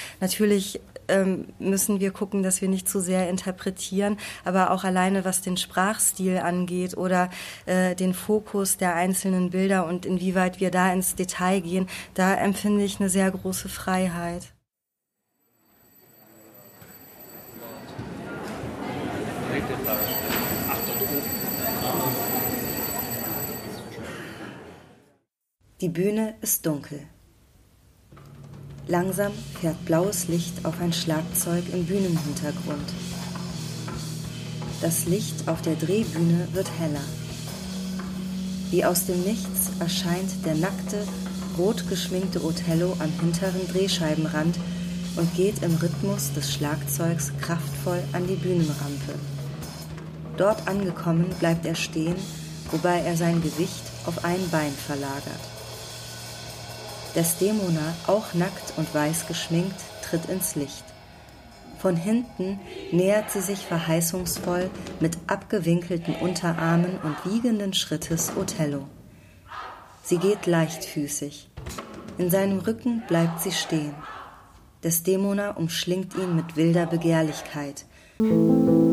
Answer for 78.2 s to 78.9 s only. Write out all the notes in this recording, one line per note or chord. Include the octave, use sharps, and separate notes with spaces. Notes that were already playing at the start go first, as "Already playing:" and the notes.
Already playing: A3
E3
C4
E3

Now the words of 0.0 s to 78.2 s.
Natürlich ähm, müssen wir gucken, dass wir nicht zu sehr interpretieren, aber auch alleine was den Sprachstil angeht oder äh, den Fokus der einzelnen Bilder und inwieweit wir da ins Detail gehen, da empfinde ich eine sehr große Freiheit. Die Bühne ist dunkel. Langsam fährt blaues Licht auf ein Schlagzeug im Bühnenhintergrund. Das Licht auf der Drehbühne wird heller. Wie aus dem Nichts erscheint der nackte, rot geschminkte Othello am hinteren Drehscheibenrand und geht im Rhythmus des Schlagzeugs kraftvoll an die Bühnenrampe. Dort angekommen bleibt er stehen, wobei er sein Gewicht auf ein Bein verlagert. Desdemona, auch nackt und weiß geschminkt, tritt ins Licht. Von hinten nähert sie sich verheißungsvoll mit abgewinkelten Unterarmen und wiegenden Schrittes Othello. Sie geht leichtfüßig. In seinem Rücken bleibt sie stehen. Desdemona umschlingt ihn mit wilder Begehrlichkeit.